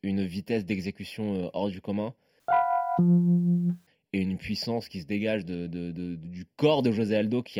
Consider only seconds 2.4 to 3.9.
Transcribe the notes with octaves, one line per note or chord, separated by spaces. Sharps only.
F5 F#5 B5
F3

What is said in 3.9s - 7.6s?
et une puissance qui se dégage de, de- de- du corps de José Aldo qui